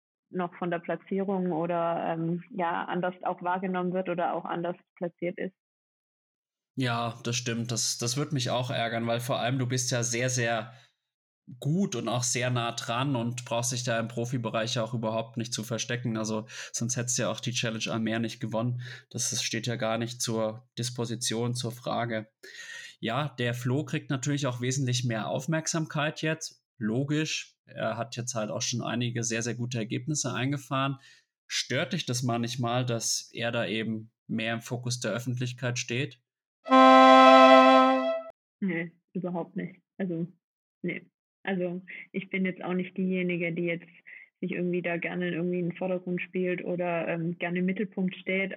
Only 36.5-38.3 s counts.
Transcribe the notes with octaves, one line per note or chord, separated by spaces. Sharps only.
C4 E5